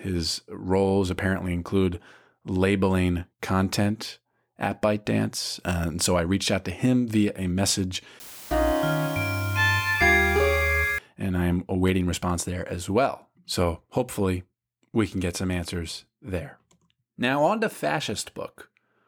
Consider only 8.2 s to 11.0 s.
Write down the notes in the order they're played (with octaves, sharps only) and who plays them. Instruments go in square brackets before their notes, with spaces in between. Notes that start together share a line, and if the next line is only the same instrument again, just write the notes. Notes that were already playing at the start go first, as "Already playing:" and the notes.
[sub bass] A#1 [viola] C#4 [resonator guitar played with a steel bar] D#4 F4 F#4
[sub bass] D#3 [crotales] F6
[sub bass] G2 [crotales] D7
[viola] A5 C6 [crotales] D#7
[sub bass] D#2 [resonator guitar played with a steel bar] G3 F4 [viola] D6 [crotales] G#6 C7
[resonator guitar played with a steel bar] G#4 C#5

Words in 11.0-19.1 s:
and I am awaiting response there as well. So hopefully we can get some answers there. Now on to Fascist Book.